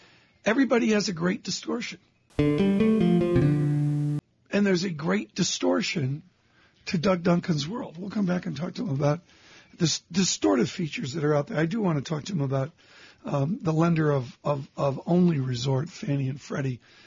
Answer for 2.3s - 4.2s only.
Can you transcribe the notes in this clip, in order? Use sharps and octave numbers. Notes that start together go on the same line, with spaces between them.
D3
G3
A3
F3
F3
C3
D3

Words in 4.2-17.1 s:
And there's a great distortion to Doug Duncan's world. We'll come back and talk to him about the distortive features that are out there. I do want to talk to him about um, the lender of, of, of only resort, Fannie and Freddie,